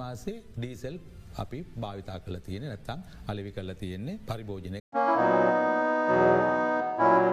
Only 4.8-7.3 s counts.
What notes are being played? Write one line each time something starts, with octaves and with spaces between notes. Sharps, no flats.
A#3 C#4
E4
A#2 F#3 B3 D#4
E2 B2 F#3
A#2 F#3 C#4 E4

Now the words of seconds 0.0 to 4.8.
මාසේ ඩීසල් අපි භාවිතා කල තියෙන නැත්තම් අලිවි කල තියෙන්නේ පරිභෝජනය